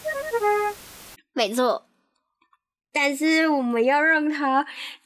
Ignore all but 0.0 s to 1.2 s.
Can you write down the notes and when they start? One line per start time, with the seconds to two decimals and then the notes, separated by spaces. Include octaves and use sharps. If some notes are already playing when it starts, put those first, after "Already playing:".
0.04 D#5
0.13 C#5
0.22 D#5
0.31 A#4
0.40 G#4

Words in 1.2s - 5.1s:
没错。但是我们要让他